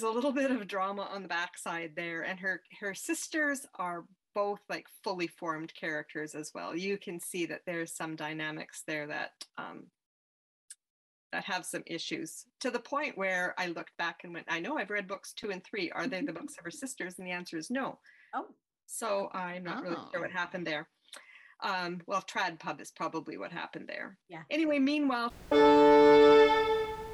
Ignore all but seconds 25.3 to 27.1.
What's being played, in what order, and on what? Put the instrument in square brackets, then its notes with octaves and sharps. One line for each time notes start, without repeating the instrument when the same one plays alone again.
[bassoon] D4 [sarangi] A4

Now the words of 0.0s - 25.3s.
a little bit of drama on the backside there and her her sisters are both like fully formed characters as well you can see that there's some dynamics there that um, that have some issues to the point where i looked back and went i know i've read books two and three are they the books of her sisters and the answer is no oh So I'm not oh. really sure what oh. happened there. Um, well, Trad Pub is probably what happened there. Yeah. Anyway, meanwhile,